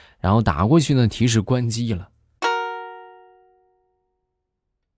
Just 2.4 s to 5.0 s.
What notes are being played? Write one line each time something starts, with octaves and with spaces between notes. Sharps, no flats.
F#4 A#4